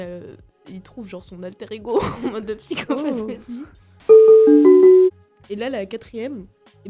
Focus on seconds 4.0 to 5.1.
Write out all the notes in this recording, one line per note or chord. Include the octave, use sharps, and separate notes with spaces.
A4
A4
D4
F#4
F#4